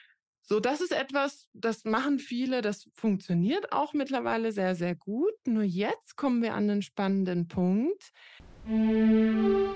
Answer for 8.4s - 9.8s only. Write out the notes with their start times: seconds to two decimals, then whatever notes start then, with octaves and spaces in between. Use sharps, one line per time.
8.63 A3
9.31 G4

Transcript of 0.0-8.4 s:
So, das ist etwas, das machen viele, das funktioniert auch mittlerweile sehr, sehr gut. Nur jetzt kommen wir an den spannenden Punkt.